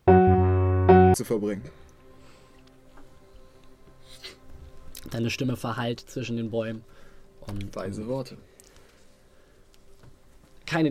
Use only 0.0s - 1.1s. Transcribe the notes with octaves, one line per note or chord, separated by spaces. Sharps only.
F#2 F#3 F#4
F#2
F#2
F#3 F#4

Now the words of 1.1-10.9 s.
zu verbringen. Deine Stimme verhallt zwischen den Bäumen. Und Weise Worte. keine